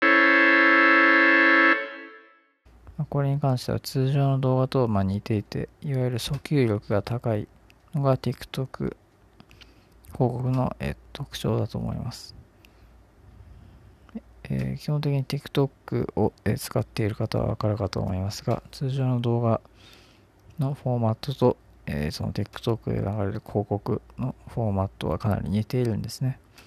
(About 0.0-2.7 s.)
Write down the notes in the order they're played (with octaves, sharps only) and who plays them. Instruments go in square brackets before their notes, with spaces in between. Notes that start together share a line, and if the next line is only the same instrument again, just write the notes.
[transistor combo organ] C#4 E4 A4 C5 C#5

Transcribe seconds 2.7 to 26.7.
これに関しては通常の動画とま似ていて、いわゆる訴求力が高い のが TikTok 広 告の、え特徴だと思います。えー、基本的に TikTok を、え使っている方はわかるかと思いますが、通常の動画 のフォーマットと、えー、その TikTok で流れる広告のフォーマットはかなり似ているんですね。